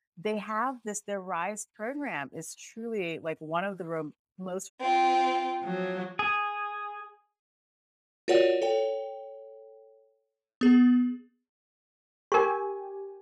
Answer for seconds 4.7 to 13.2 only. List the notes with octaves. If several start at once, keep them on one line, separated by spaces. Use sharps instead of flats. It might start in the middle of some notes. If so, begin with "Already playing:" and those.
C4 F4
F3 F#3
G#4
F4 F#4 A#4 C#5 D5 F#5
A4 C#5 G5
B3 G#4
G4 A#4 G#5 C#6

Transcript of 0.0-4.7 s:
they have this their Rise program is truly like one of the ro- most